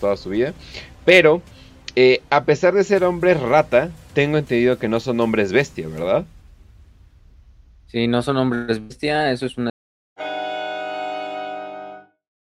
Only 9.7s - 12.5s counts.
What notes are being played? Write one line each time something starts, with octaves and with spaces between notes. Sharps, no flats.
G2 D3 D#4 F#5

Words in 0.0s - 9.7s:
toda su vida. Pero, a pesar de ser hombres rata, tengo entendido que no son hombres bestia, ¿verdad? Sí, no son hombres bestia, eso es una